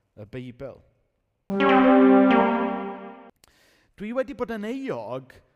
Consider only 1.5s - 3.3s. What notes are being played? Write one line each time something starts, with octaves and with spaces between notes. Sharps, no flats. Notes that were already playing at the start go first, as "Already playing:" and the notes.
Already playing: G3
C#4
C4
A#3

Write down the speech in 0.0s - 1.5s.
y Beibl.